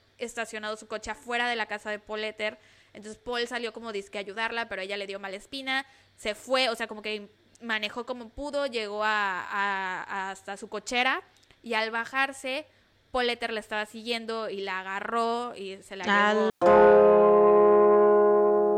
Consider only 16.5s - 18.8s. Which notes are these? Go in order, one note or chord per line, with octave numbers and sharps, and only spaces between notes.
F3 G#3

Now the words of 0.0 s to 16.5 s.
estacionado su coche afuera de la casa de Paul. Entonces Paul salió como disque a ayudarla, pero ella le dio mala espina, se fue, o sea, como que manejó como pudo, llegó a, hasta su cochera y al bajarse, Paul le estaba siguiendo y la agarró y se la llevó.